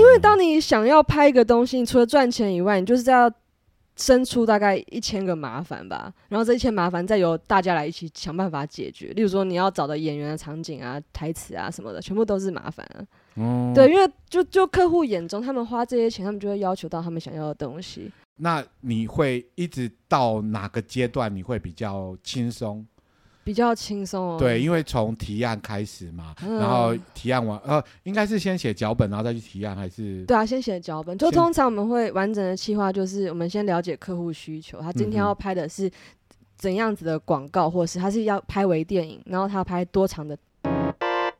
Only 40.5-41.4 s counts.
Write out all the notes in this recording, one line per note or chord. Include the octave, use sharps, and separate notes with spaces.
F2 C#3 E3 C#4 D#4
F4 A#4 C5 D5 A5 B5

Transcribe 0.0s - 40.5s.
因为当你想要拍一个东西，你除了赚钱以外，你就是要生出大概一千个麻烦吧，然后这一千麻烦再由大家来一起想办法解决。例如说，你要找的演员的场景啊、台词啊什么的，全部都是麻烦啊。嗯，对，因为就就客户眼中，他们花这些钱，他们就会要求到他们想要的东西。那你会一直到哪个阶段你会比较轻松？比较轻松哦。对，因为从提案开始嘛，嗯、然后提案完，呃，应该是先写脚本，然后再去提案，还是？对啊，先写脚本。就通常我们会完整的计划，就是我们先了解客户需求，他今天要拍的是怎样子的广告，或是他是要拍微电影，然后他要拍多长的。